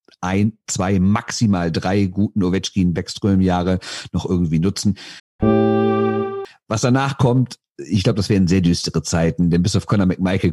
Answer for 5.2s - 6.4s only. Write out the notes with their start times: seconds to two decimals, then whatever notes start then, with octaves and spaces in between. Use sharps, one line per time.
5.42 A2 G4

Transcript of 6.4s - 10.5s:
Was danach kommt, ich glaube, das wären sehr düstere Zeiten, denn bis auf Conor McMichael